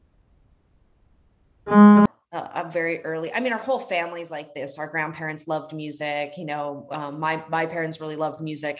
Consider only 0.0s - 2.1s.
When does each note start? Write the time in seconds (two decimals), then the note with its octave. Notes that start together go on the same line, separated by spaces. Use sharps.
1.69 G#3